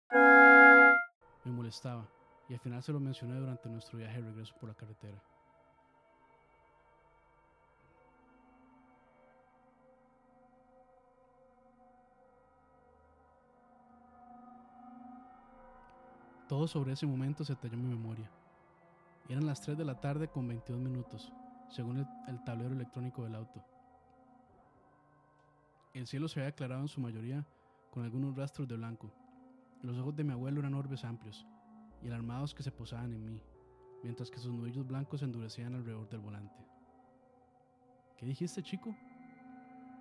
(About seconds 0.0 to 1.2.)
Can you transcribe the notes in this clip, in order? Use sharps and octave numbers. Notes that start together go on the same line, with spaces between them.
B3 C#4 F5 G#5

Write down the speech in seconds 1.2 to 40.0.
me molestaba, y al final se lo mencioné durante nuestro viaje de regreso por la carretera. Todo sobre ese momento se talló en mi memoria. Eran las 3 de la tarde con 22 minutos, según el, tablero electrónico del auto. El cielo se había aclarado en su mayoría con algunos rastros de blanco. Los ojos de mi abuelo eran orbes amplios y alarmados que se posaban en mí, mientras que sus nudillos blancos se endurecían alrededor del volante. ¿Qué dijiste, chico?